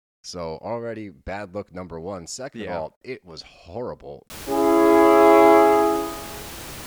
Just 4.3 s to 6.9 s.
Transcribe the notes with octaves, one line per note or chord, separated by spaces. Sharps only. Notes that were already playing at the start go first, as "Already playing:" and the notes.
C#4 E4 G#4